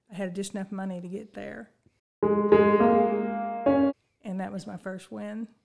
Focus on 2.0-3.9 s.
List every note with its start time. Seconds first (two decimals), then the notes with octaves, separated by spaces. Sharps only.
2.23 G#3
2.52 G#3
2.80 A#3
3.66 C#4